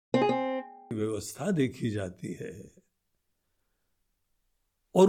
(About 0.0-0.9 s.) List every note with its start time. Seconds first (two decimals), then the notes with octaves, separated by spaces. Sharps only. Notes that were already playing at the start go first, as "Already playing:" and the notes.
0.14 C4
0.22 G#4
0.29 C4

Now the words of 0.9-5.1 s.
व्यवस्था देखी जाती है। और